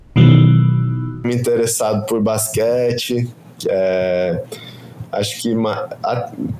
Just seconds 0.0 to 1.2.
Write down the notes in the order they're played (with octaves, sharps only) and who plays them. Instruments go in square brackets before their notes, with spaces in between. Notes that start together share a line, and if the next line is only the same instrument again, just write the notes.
[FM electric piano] B2 D#3 E3 F#3